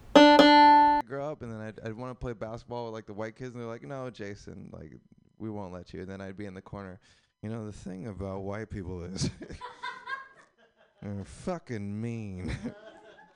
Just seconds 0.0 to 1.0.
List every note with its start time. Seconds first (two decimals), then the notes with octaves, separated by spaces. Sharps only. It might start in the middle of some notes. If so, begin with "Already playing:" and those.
0.15 D4
0.39 D4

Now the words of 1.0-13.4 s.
grew up, and then I'd, I'd want to play basketball with like the white kids, and they're like, "No, Jason, like we won't let you." And then I'd be in the corner, You know, the thing about white people is they're fucking mean.